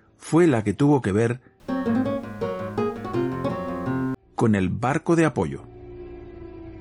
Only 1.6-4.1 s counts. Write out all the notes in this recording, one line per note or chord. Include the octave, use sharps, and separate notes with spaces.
F#3 C4
G#2 A#3
C4
A#3 C#4
G#2
F#3 A#4
G#2
A#3 G#4
G#2
F#4
C3 F4
F2
C#4
F#3 C4
F2
C3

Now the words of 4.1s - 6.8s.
con el barco de apoyo.